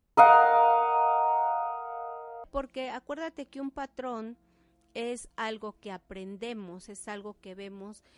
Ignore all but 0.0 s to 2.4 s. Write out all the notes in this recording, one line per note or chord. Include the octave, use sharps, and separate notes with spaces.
A#4 D#5 F5 F#5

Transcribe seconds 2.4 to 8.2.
Porque acuérdate que un patrón es algo que aprendemos, es algo que vemos